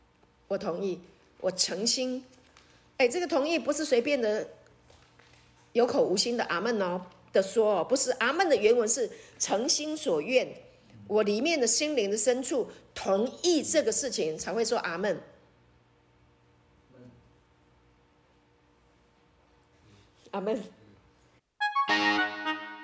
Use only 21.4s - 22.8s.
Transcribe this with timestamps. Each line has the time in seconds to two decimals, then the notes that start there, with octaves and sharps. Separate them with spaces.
21.61 G#5
21.76 C#6
21.89 D#4 G#4 A#5
22.04 A#5
22.18 F#5
22.46 D#4